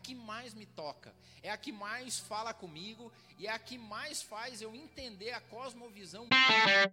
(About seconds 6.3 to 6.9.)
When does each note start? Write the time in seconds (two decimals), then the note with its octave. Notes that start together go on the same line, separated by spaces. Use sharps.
6.32 C4
6.49 A3
6.67 G3